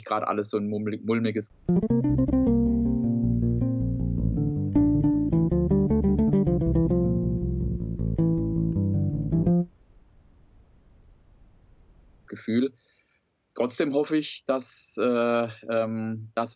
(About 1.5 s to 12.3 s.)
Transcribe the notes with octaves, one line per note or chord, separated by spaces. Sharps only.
F3
G3
A3
C3 A#3
D4
C2
C4
C2 C4 D4
C2 A#3
C3
C3
A#2
A#1
A#2
A#2 C4
A#1
A#1
A1
D3
G2
A1 D4
D3
D4
A1
D2 E3
D2 F3
D3 G3
D2 A3
D3 G3
A3
D3
G3
C2 F3
C2 E3
E3
C2
F3
A#2
C2
C2
A1
A1
A1
A1 E3
A1
A1
G2
D3
A1
G2 E3
F3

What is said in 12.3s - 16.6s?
Gefühl. Trotzdem hoffe ich, dass, äh, ähm, dass